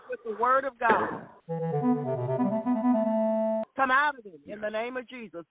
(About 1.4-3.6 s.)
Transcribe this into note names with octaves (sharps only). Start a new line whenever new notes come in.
E3
E3
D3
B3
D3
C3
B2
C3
B3
G3
A3
B3
A3
B3
A3
A3